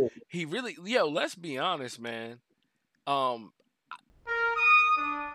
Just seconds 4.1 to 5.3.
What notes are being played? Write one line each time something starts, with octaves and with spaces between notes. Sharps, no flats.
A#4
D#6
D4